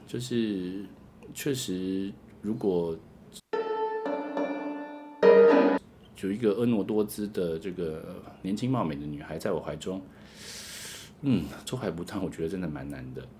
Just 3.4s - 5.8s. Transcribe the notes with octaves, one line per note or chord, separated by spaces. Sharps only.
A4
D4
D4
G3 G#4 A#4 D#5
B3 C#4 D4 E4 G4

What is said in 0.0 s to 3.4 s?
就是确实，如果